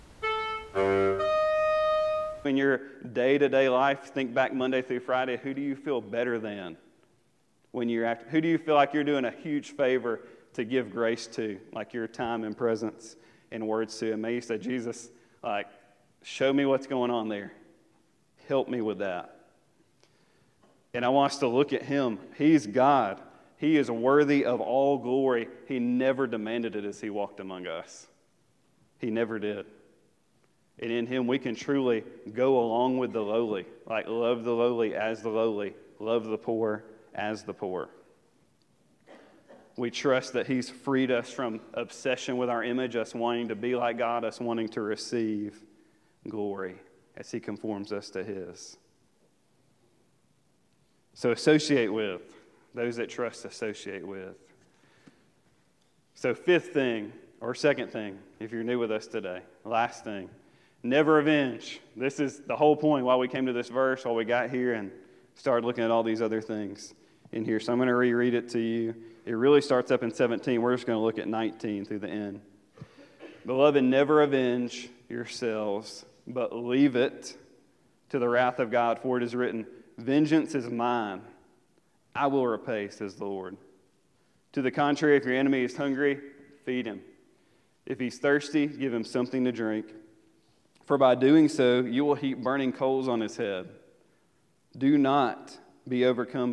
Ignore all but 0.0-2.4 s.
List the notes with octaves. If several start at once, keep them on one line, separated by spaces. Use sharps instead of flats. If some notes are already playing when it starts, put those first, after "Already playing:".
A4
G2
D#5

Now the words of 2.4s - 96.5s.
in your day-to-day life, think back Monday through Friday, who do you feel better than when you're act- who do you feel like you're doing a huge favor to give grace to, like your time and presence and words to him. May you say, Jesus, like, show me what's going on there. Help me with that. And I want us to look at him. He's God. He is worthy of all glory. He never demanded it as he walked among us. He never did. And in him we can truly go along with the lowly, like love the lowly as the lowly love the poor as the poor. We trust that He's freed us from obsession with our image, us wanting to be like God, us wanting to receive glory as He conforms us to His. So associate with those that trust, associate with. So, fifth thing, or second thing, if you're new with us today, last thing, never avenge. This is the whole point why we came to this verse, why we got here and started looking at all these other things in here. So I'm going to reread it to you. It really starts up in 17. We're just going to look at 19 through the end. Beloved, never avenge yourselves, but leave it to the wrath of God, for it is written, Vengeance is mine. I will repay, says the Lord. To the contrary, if your enemy is hungry, feed him. If he's thirsty, give him something to drink. For by doing so, you will heap burning coals on his head. Do not be overcome